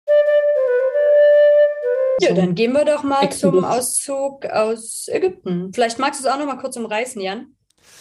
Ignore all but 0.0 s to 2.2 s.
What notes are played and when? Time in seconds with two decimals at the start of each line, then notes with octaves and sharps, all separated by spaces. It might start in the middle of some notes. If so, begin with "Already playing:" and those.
0.08 D5
0.26 D5
0.56 C5
0.68 B4
0.80 C5
0.93 D5
1.83 B4
1.95 C5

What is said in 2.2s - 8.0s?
Ja, dann gehen wir doch mal Exodus. zum Auszug aus Ägypten. Vielleicht magst du es auch noch mal kurz umreißen, Jan.